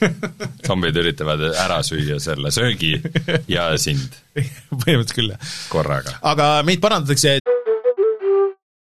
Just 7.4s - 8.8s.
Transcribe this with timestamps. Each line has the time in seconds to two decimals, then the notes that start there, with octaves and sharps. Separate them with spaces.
7.46 B4
7.66 A4
7.84 B4
7.98 G4
8.03 A4
8.21 G4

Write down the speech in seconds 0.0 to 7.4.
zombid üritavad ära süüa selle söögi ja sind. põhimõtteliselt küll, jah. korraga. aga meid parandatakse